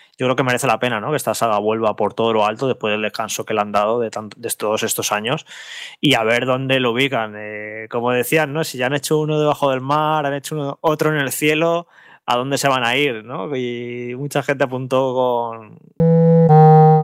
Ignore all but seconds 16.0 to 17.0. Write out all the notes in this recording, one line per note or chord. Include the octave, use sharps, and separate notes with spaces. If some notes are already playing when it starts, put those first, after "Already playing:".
Already playing: E3
D#3